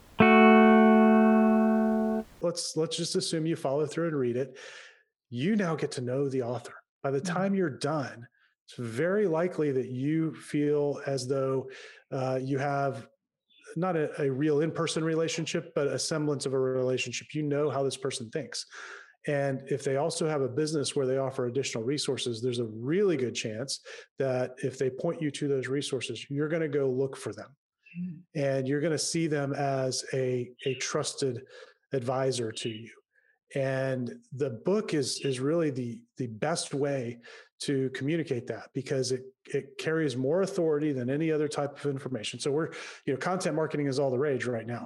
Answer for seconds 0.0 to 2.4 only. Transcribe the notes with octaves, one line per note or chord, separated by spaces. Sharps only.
A3 F#4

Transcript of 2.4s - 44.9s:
let's let's just assume you follow through and read it. You now get to know the author by the time you're done, it's very likely that you feel as though uh, you have not a, a real in-person relationship, but a semblance of a relationship. You know how this person thinks. And if they also have a business where they offer additional resources, there's a really good chance that if they point you to those resources, you're going to go look for them. Mm. And you're going to see them as a, a trusted advisor to you and the book is is really the the best way to communicate that because it it carries more authority than any other type of information. So we're you know content marketing is all the rage right now.